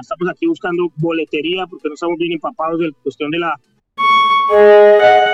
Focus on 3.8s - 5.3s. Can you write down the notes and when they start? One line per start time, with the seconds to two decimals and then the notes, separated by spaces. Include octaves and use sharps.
4.00 C#6
4.50 G#4 D#5
5.01 F#5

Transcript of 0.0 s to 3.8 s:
Estamos aquí buscando boletería porque no estamos bien empapados de la cuestión de la